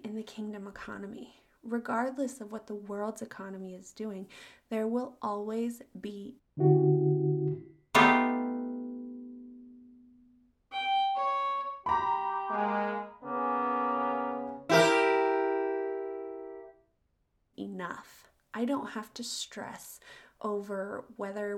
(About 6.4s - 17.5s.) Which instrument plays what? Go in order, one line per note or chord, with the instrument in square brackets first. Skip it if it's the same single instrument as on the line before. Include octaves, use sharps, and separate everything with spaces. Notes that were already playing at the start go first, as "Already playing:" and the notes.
[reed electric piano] D3 C#4 E4 F#4 G4
[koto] A3 B3 D#4 F4 G4
[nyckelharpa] G5
C#5
[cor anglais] G4 [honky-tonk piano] A#5 B5
[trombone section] G#3 A#3
[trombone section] C#3 B3 C#4 [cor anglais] A#3
[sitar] E4 G4 A#4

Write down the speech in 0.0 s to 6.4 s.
in the kingdom economy regardless of what the world's economy is doing, there will always be